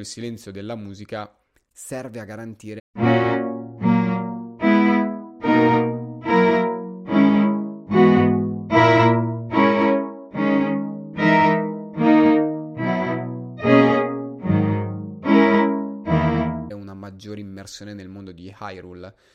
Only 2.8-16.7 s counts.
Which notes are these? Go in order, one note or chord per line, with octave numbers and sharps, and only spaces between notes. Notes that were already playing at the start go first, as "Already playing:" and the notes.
A#2 A#3 C#4 F#4
A#2 F#3 A#3
G#3 B3 E4
B2 A#3 D#4 A#4
F#3 A#3 E4 A#4
D#3 G#3 C#4 E4
G#2 E3 G#3 B3 F#4
A#2 A#3 E4 A#4 E5
G#3 C#4 E4 A#4 C#5
D#3 G#3 C#4
E3 G#3 D#4 A#4 E5
D#3 A#3 D#4
B2 F#3 B3 E4
B2 A#3 C#4 G#4 D#5
G#2 D#3 F#3
G#3 C#4 E4 A#4
E2 D#3 A#3 E4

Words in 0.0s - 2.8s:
il silenzio della musica serve a garantire